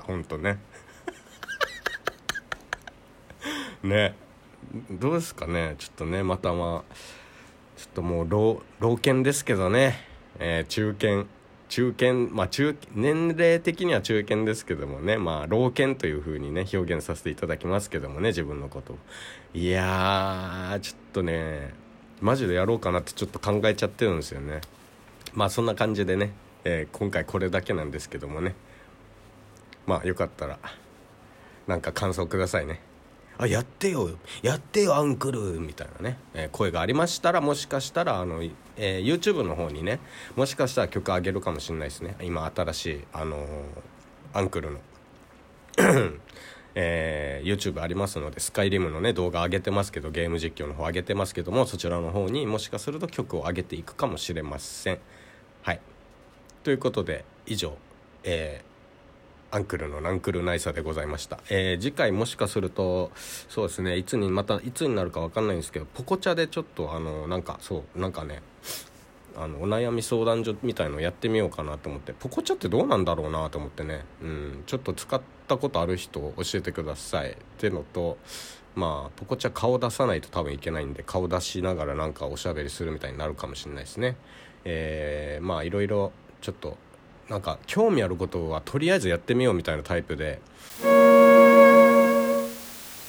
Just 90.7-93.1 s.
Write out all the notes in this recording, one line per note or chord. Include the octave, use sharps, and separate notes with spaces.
A#3 C#5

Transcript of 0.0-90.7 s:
本当ね。ね。どうですかね。ちょっとねまたまあちょっともう老老犬ですけどね、えー、中堅。中堅。まあ中年齢的には中堅ですけどもね。まあ老犬というふうにね表現させていただきますけどもね自分のことを。いやーちょっとねマジでやろうかなってちょっと考えちゃってるんですよね。まあそんな感じでね、えー、今回これだけなんですけどもね。まあよかったらなんか感想くださいね。あやってよ。やってよアンクル。みたいなね、えー、声がありましたらもしかしたらあの、えー、YouTube の方にね もしかしたら曲あげるかもしれないですね。今新しいあのー、アンクルの えー、YouTube ありますので、スカイリムのね、動画上げてますけど、ゲーム実況の方上げてますけども、そちらの方にもしかすると曲を上げていくかもしれません。はい。ということで、以上、えー、アンクルのナンクルナイサでございました。えー、次回もしかすると、そうですね、いつに、また、いつになるかわかんないんですけど、ポコチャでちょっと、あの、なんか、そう、なんかね、あのお悩み相談所みたいのやってみようかなと思って。ポコチャってどうなんだろうなと思ってね、うん、ちょっと使ったことある人教えてくださいってのとまあポコチャ顔出さないと多分いけないんで顔出しながらなんかおしゃべりするみたいになるかもしれないですね。えー、まあいろいろちょっとなんか興味あることはとりあえずやってみようみたいなタイプで